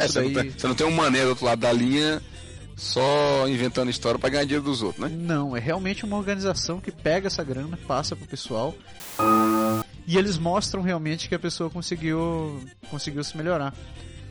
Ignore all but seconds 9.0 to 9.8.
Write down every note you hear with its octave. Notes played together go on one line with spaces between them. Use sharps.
A2 D#6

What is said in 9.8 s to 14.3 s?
e eles mostram realmente que a pessoa conseguiu, conseguiu se melhorar.